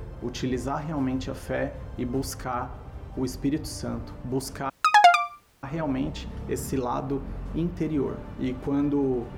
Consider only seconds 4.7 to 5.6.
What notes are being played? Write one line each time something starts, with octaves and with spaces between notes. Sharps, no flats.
D#6
G#5
F5
D6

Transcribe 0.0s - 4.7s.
utilizar realmente a fé e buscar o Espírito Santo, buscar